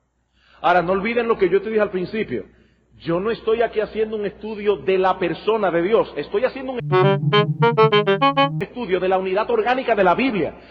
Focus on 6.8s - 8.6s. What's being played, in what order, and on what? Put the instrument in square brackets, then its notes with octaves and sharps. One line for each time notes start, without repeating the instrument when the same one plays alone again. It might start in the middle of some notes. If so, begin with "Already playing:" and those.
Already playing: [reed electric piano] D3
[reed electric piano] C#3 [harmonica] F#3
[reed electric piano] D3 [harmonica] G3
[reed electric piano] E3
[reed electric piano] D#3 [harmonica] G#3
[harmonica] A#3
A3
G#3
G3
C#4
C#4
[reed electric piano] D#3